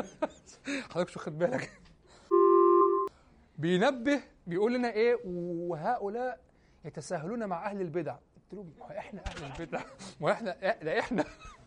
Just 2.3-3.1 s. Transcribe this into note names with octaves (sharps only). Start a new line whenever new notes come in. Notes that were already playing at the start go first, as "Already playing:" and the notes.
Already playing: F4 G4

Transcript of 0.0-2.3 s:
حضرتك مش واخد بالك؟